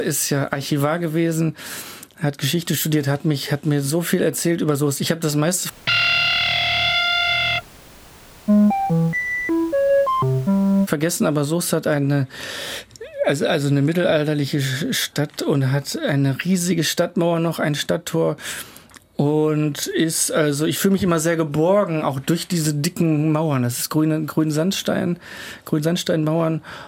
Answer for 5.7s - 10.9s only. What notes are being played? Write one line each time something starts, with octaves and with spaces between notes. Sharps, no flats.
E5 F5
G#3
G5
E3
B6
E4
C#5
C#5
C6
C3
G3